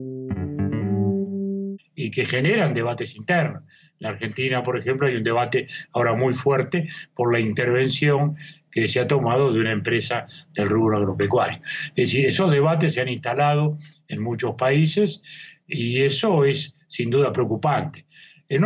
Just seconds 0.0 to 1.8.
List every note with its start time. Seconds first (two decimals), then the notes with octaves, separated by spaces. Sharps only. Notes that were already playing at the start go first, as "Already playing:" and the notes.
Already playing: C3
0.30 G2
0.36 F#2 D3
0.59 G2
0.72 A2
0.81 G#2 G3
1.26 G3